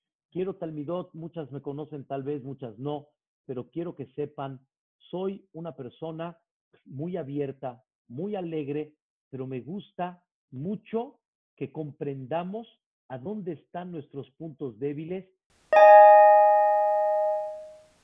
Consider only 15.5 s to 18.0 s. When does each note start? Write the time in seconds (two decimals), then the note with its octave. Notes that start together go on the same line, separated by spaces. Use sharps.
15.73 D#5 G#5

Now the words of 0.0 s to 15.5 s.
Quiero Talmidot, muchas me conocen tal vez, muchas no, pero quiero que sepan, soy una persona muy abierta, muy alegre, pero me gusta mucho que comprendamos a dónde están nuestros puntos débiles